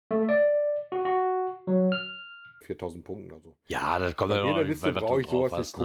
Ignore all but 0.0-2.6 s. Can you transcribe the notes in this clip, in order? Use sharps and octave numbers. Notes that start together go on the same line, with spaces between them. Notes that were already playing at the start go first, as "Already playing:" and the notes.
A3
D5
F#4
F#4
F#3
F6